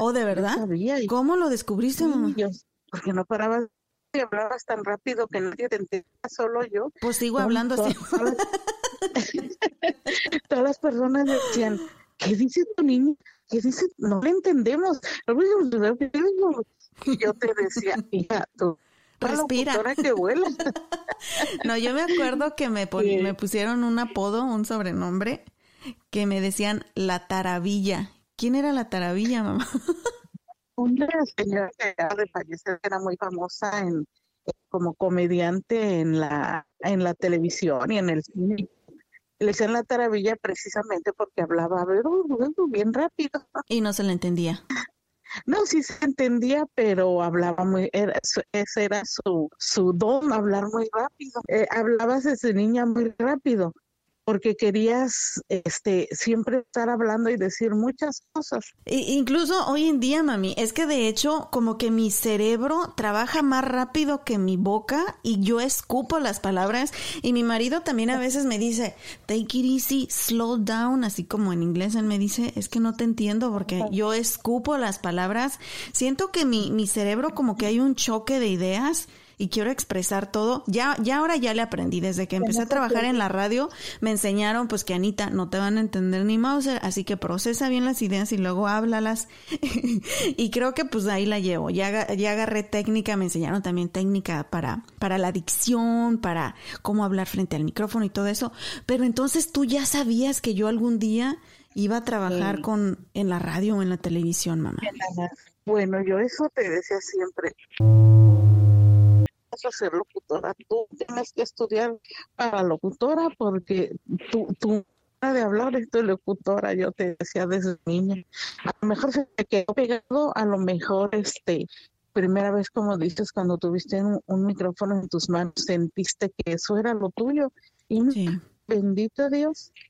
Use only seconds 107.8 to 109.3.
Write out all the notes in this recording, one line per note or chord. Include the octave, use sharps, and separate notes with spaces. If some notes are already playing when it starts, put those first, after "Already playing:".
Already playing: A2
G#2